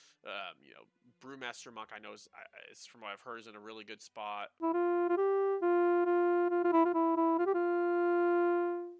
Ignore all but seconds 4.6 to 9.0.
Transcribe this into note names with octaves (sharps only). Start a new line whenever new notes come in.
E4
F4
F4
G4
F4
F4
F4
F4
E4
F4
E4
E4
F4
G4
F4